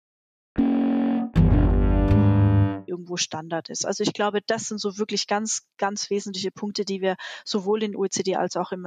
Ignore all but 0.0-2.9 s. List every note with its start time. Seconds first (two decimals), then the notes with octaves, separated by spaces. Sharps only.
0.58 A#3 C#4
1.36 G1 E2 D#3 E3 G3
1.50 G2 B2 D4
1.70 G2
2.08 D#2 G#2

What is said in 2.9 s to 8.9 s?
irgendwo Standard ist. Also ich glaube, das sind so wirklich ganz, ganz wesentliche Punkte, die wir sowohl in OECD als auch im